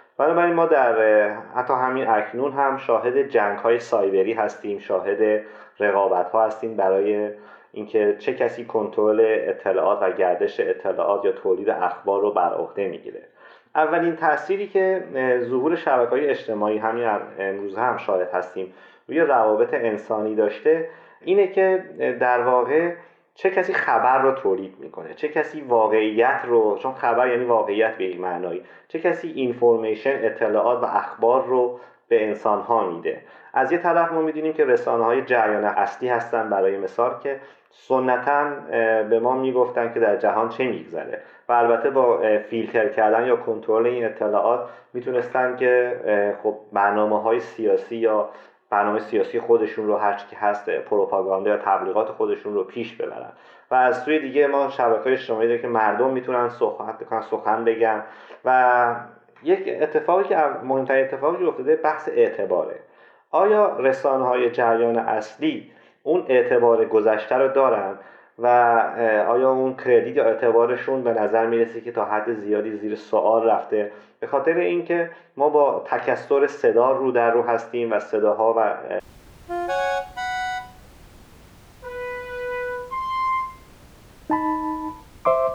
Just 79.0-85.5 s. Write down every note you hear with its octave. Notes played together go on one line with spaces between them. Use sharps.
F4
C#5 F#5 G#5
F#5 B5
B4
C6
D#4 A5 B5
C5 E5 C6 D6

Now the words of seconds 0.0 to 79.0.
بنابراین ما در حتی همین اکنون هم شاهد جنگ های سایبری هستیم شاهد رقابت ها هستیم برای اینکه چه کسی کنترل اطلاعات و گردش اطلاعات یا تولید اخبار رو بر عهده می‌گیره. اولین تأثیری که ظهور شبکه های اجتماعی همین امروز هم شاهد هستیم روی روابط انسانی داشته اینه که در واقع چه کسی خبر رو تولید می‌کنه چه کسی واقعیت رو چون خبر یعنی واقعیت به این معنایی چه کسی اینفورمیشن اطلاعات و اخبار رو به انسان ها میده. از یه طرف ما می‌دونیم که رسانه های جریان اصلی هستن برای مثال که سنتا به ما می‌گفتن که در جهان چه میگذره. و البته با فیلتر کردن یا کنترل این اطلاعات می‌تونستن که خب برنامه های سیاسی یا برنامه سیاسی خودشون رو هر که هست پروپاگاندا یا تبلیغات خودشون رو پیش ببرن. و از سوی دیگه ما شبکه اجتماعی داریم که مردم می‌تونن صحبت بکنن سخن بگن و یک اتفاقی که مهمترین اتفاقی که افتاده بحث اعتباره. آیا رسانه های جریان اصلی اون اعتبار گذشته رو دارن؟ و آیا اون کردیت یا اعتبارشون به نظر می‌رسه که تا حد زیادی زیر سوال رفته؟ به خاطر اینکه ما با تکستر صدا رو در رو هستیم و صداها و